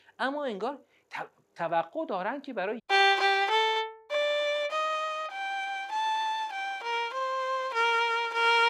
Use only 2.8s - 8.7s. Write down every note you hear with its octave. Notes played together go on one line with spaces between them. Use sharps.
G4
G4
A4
D5
D#5
G5
A5
G5
A#4
C5
A#4
A#4